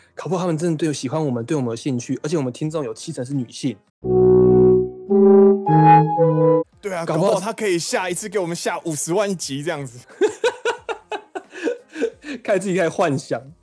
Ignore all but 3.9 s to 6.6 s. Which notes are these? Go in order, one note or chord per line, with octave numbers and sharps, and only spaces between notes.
B1 F#4
G#3 G4
D#3 A4 G#5
D#3 B4